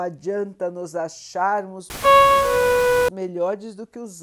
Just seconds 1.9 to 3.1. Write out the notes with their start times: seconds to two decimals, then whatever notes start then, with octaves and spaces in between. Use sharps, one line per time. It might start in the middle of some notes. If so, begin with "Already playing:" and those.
2.04 C#5
2.45 B4